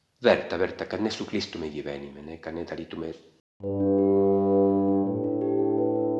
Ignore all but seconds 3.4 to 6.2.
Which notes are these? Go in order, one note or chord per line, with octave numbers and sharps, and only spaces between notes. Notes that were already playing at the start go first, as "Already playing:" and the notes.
G2 B4
D4
G4
D4
B4
D4
G4
D4
A2 B4
D4
G4
D4
B4
D4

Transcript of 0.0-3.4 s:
Verta, verta, kad nesuklystume gyvenime, ne? kad nedarytume